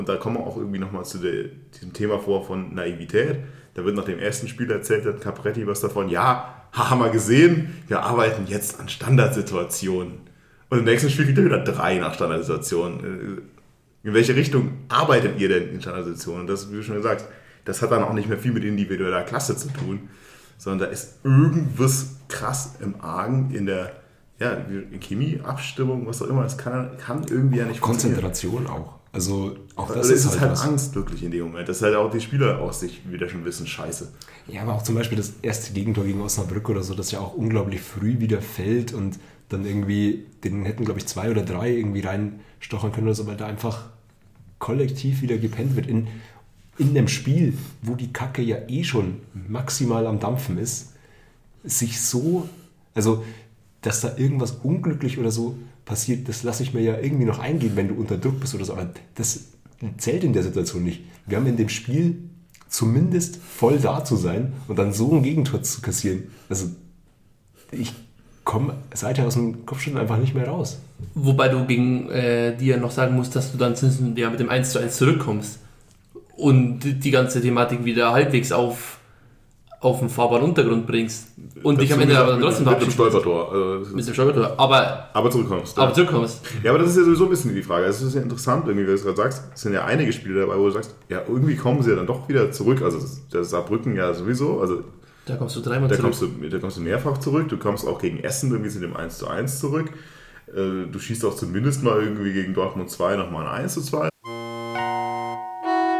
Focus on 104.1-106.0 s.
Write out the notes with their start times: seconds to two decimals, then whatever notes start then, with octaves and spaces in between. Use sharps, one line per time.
104.25 A#2 C6
104.75 F#5 A#5
105.64 E4 F#4